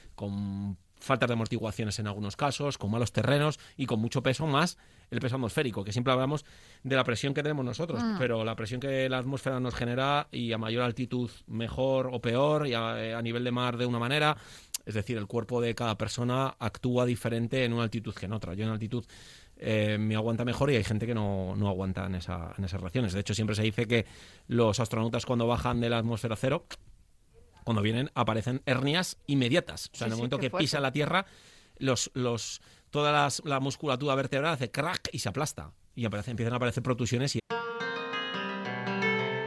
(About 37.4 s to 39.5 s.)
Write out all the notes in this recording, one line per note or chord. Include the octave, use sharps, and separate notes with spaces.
A#3
C4
D#5
G#4
G3
E5
B2
G3
A4
C3